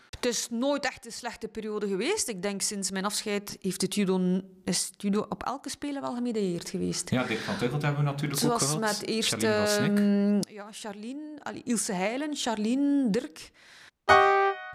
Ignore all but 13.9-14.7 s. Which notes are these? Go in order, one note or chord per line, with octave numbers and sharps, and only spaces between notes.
G4 D#5 F#5 C#6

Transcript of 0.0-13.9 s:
Het is nooit echt een slechte periode geweest. Ik denk sinds mijn afscheid heeft het judo, is het judo op elke spelen wel gemedailleerd geweest. Ja, Dirk van Tuchelt hebben we natuurlijk Zoals ook gehad. met eerst... Charlene uh, ja, Charlene, Ilse Heilen, Charlene, Dirk.